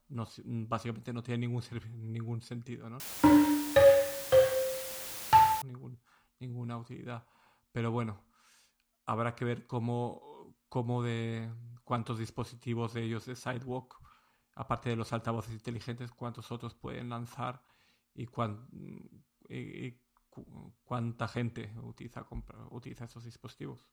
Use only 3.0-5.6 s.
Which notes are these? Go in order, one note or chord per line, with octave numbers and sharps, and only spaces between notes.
D4
C#5
C5
A5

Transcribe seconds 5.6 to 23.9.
Ningún, ninguna utilidad. Pero bueno, habrá que ver cómo, cómo de cuántos dispositivos de ellos de Sidewalk, aparte de los altavoces inteligentes, cuántos otros pueden lanzar y, cuán, cuánta gente utiliza, utiliza estos dispositivos.